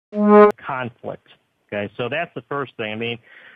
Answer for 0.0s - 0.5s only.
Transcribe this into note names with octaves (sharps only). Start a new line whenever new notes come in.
G#3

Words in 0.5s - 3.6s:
conflict. Okay, so that's the first thing. I mean,